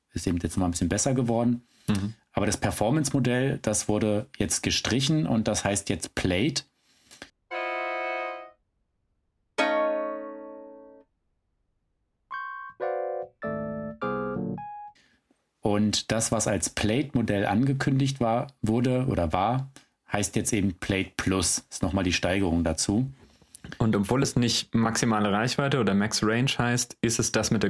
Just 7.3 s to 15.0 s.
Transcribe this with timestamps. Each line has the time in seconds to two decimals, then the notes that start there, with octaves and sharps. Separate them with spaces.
7.52 E4 F4 C5 D#5 E5 F#5
9.58 A3 C#4 D#4 C#5 D#5 F5
12.31 C6 C#6 G6
12.80 F#4 B4 C5 D5 F5 F#5
13.42 G#1 C#2 A3 D5 E6 A6
14.02 C2 B3 G#4 C5 D6 F6
14.35 B1 A#2 D3 F#3 A#3
14.58 G#5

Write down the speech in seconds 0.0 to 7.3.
ist eben jetzt mal ein bisschen besser geworden. Mhm. Aber das Performance-Modell, das wurde jetzt gestrichen und das heißt jetzt Plate.